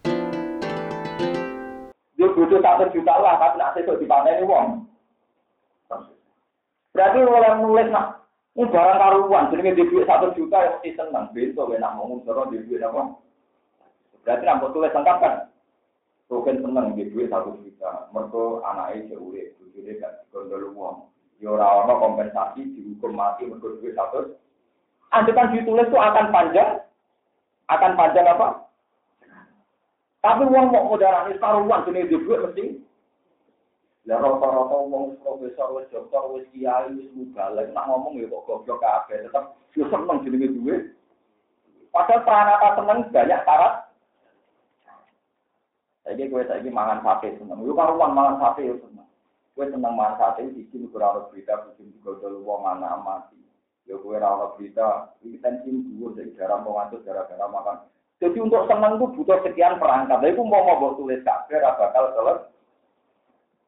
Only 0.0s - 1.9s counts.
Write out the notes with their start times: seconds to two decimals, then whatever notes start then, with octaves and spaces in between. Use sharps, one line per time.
0.05 F3 B3 D4 E4
0.33 E4
0.62 E3 A3 D4 G4
0.69 A4
0.76 B4
0.91 A4
1.05 B4
1.19 F3 C4 B4
1.34 G4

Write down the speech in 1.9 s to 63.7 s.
Dia butuh satu juta lah, tapi nanti itu dipanen uang. Berarti orang nulis nak, ini barang karuan, jadi dia duit satu juta, ya mesti senang. Besok, ya nak ngomong, dia duit apa? Berarti nampak tulis lengkap kan? Rukin seneng di duit satu juta. Mereka anaknya deh, bujurnya gak digondol uang. Ya orang kompensasi dihukum mati mereka duit satu. Anda kan ditulis itu akan panjang, akan panjang apa? Tapi uang mau modal ini taruhan sini di duit mesti. Lah rata-rata wong profesor wis dokter wis kiai wis mubalek nak ngomong ya kok goblok kabeh tetep yo seneng jenenge duit. Padahal pranata seneng banyak syarat Jadi gue lagi mangan sate seneng. Lu karuan mangan sate ya seneng. Kue seneng manfaat itu sisi kurang berita, bujuk juga dulu wong anak mati. Ya kue rawat berita, ini tensi dulu dari garam pengantuk gara-gara makan. Jadi untuk seneng itu butuh sekian perangkat. Tapi mau mau tulis kafe, bakal selesai.